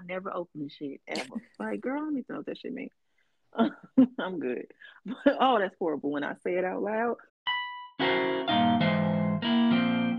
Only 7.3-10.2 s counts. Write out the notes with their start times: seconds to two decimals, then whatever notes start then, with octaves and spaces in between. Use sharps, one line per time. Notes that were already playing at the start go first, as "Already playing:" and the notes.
7.47 B5
7.99 C#4 E4 F#4 A#4 C5
8.48 G2 A#2 D#4 F5
8.80 G#2 E3 G#3 C5 E5
9.42 A#3 E4
9.70 A#2 F3 C4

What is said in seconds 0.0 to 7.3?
never opened the shit ever. like, girl, let me know what that shit mean. I'm good. oh, that's horrible when I say it out loud.